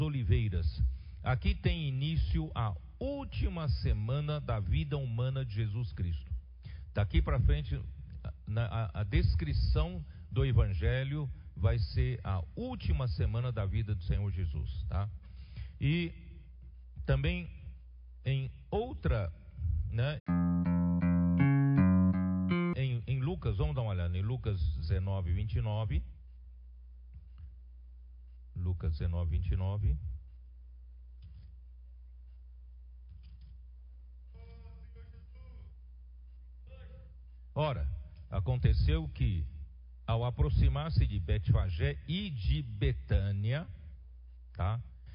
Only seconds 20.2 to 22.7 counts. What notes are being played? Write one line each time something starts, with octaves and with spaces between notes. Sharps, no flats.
F2
F2
F2
C#3
F#2
F#2
F3